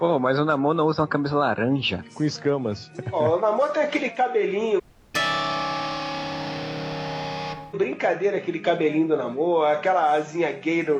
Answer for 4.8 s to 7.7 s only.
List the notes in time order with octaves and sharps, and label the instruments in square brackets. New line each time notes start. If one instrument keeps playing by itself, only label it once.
[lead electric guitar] D#3 C#4 [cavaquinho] D5 E5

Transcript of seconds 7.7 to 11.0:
brincadeira, aquele cabelinho do Namor, aquela asinha gay no,